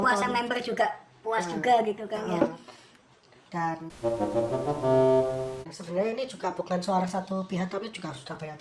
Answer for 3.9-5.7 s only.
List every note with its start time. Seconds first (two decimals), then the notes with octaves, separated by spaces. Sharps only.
4.03 A#2
4.19 G#2
4.34 A#2
4.50 C3
4.66 D3
4.82 C3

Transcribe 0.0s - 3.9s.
kepuasan member juga puas juga gitu kan ya. uh, dan